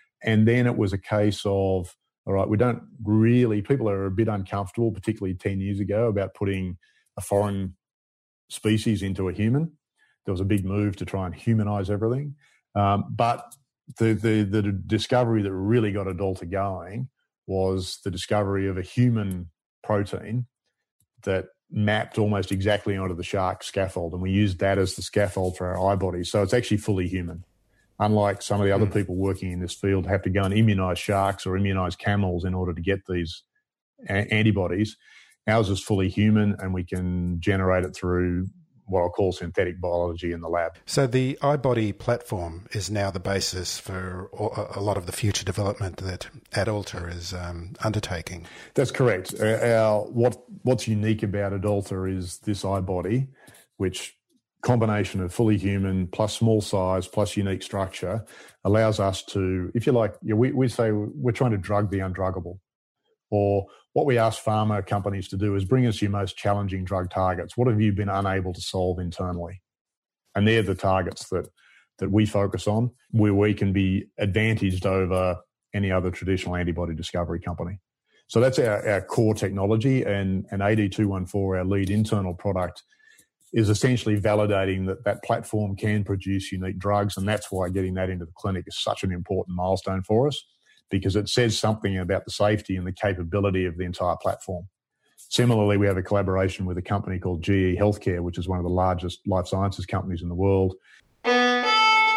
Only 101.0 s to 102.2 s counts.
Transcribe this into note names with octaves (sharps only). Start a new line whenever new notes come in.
B3
A4